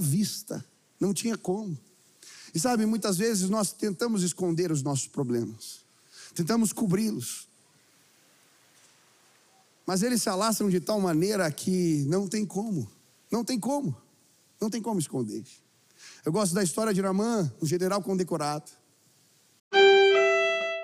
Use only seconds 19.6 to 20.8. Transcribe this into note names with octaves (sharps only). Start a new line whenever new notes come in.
G4 G5
E5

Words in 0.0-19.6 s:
vista, não tinha como. E sabe, muitas vezes nós tentamos esconder os nossos problemas, tentamos cobri-los, mas eles se alastram de tal maneira que não tem como, não tem como, não tem como esconder. Eu gosto da história de Namã, um general condecorado.